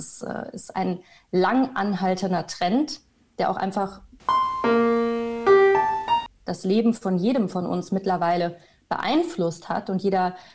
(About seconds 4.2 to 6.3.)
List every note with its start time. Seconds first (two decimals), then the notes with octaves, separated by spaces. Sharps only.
4.29 C6
4.64 A#3
5.47 G4
5.75 A5
6.08 A#5